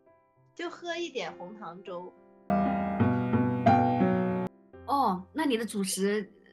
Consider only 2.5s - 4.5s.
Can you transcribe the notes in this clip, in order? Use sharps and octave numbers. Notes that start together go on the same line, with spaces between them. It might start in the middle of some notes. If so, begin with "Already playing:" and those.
Already playing: E2 G3 D#5 F5
G3
B2
B2
B2 F5 G5
F#3